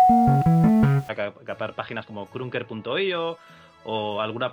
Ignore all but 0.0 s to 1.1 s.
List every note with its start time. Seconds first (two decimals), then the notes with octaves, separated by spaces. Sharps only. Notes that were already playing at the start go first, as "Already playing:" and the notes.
Already playing: F#5
0.09 A#3
0.27 C#3
0.46 E3
0.64 A3
0.83 C#3